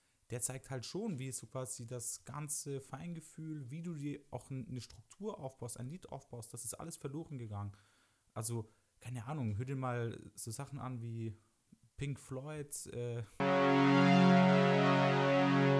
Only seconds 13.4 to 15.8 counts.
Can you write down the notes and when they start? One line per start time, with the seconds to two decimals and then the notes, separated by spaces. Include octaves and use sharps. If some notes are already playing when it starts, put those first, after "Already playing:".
Already playing: C#3 F#3
13.66 F5
14.33 C#3 F#3 E5
14.68 D#5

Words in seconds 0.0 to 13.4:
der zeigt halt schon, wie so quasi das ganze Feingefühl, wie du dir auch eine Struktur aufbaust, ein Lied aufbaust, das ist alles verloren gegangen. Also, keine Ahnung, hör dir mal so Sachen an wie Pink Floyd, äh,